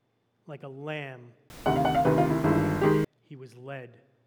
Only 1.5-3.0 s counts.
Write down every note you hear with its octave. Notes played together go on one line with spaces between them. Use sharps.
D2 C3 D#3 F#5
F5
F#5
F5
D2 C3 D#3 B4
F4
E4
G1 G2 D#3 G#3 E4
D#3 G#3 G4